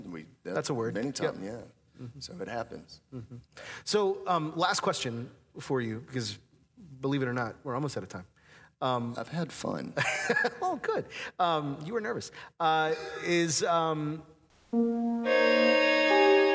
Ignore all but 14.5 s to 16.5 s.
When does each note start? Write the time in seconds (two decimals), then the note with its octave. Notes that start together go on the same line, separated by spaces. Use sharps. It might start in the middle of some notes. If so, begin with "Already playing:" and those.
14.73 A#3
15.26 D#4 C5 C#5
16.10 G4 G#5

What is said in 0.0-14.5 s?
We, that- Mm-hmm. That's a word. Many Yep. Mm-hmm. times, yeah. So it happens. So, um, last question for you, because believe it or not, we're almost out of time. I've had fun. oh, good. Um, you were nervous. Uh, is um,